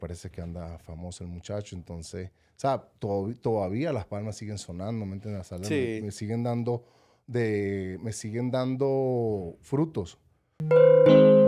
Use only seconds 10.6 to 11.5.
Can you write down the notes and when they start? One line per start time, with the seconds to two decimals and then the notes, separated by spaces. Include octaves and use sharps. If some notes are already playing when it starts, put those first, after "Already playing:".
Already playing: D#3
10.71 B4
10.76 C5
11.06 D#3 G#3 C4 C5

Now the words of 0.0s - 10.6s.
Parece que anda famoso el muchacho. Entonces, o sea, to- todavía las palmas siguen sonando, ¿me entiendes? Sí. Me, me siguen dando de, me siguen dando frutos.